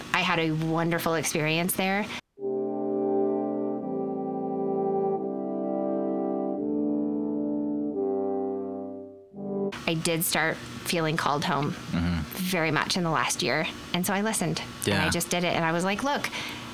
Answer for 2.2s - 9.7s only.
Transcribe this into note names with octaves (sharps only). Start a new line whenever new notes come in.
C3 A3 D4 G4
A2 E3 G3 C4 G4
D3 G3 C4 E4 G4
E2 D3 A3 D4
G2 G3 C4 G4
E2 D3 G3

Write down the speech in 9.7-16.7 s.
I did start feeling called home very much in the last year, and so I listened. And I just did it, and I was like, look.